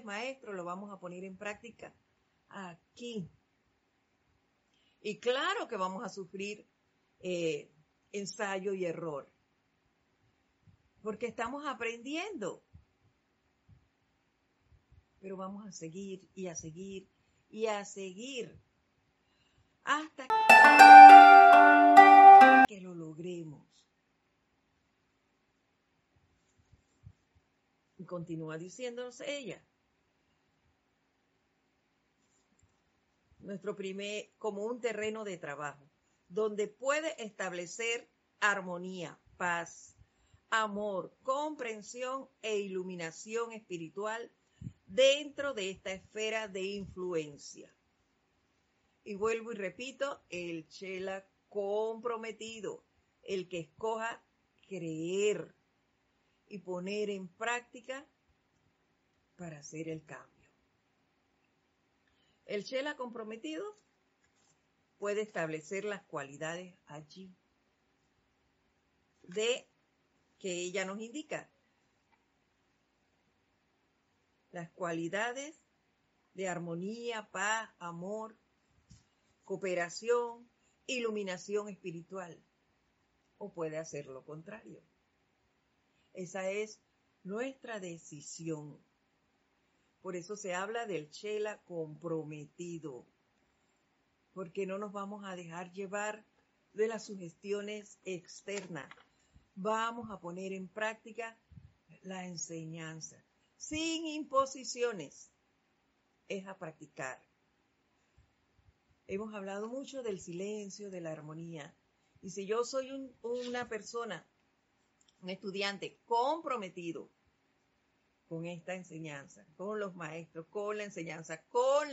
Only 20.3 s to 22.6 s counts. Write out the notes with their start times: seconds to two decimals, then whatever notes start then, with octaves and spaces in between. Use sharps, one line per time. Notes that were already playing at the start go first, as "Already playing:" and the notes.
Already playing: A4
20.50 A5
20.64 D4
20.79 G5
21.09 G4 F5
21.53 D4
21.97 G4
22.41 C4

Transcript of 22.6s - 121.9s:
que lo logremos. Y continúa diciéndonos ella. Nuestro primer, como un terreno de trabajo, donde puede establecer armonía, paz, amor, comprensión e iluminación espiritual dentro de esta esfera de influencia. Y vuelvo y repito, el chela comprometido, el que escoja creer y poner en práctica para hacer el cambio. El Chela comprometido puede establecer las cualidades allí de que ella nos indica. Las cualidades de armonía, paz, amor, cooperación, iluminación espiritual. O puede hacer lo contrario. Esa es nuestra decisión. Por eso se habla del chela comprometido, porque no nos vamos a dejar llevar de las sugestiones externas. Vamos a poner en práctica la enseñanza, sin imposiciones. Es a practicar. Hemos hablado mucho del silencio, de la armonía. Y si yo soy una persona un estudiante comprometido con esta enseñanza, con los maestros, con la enseñanza, con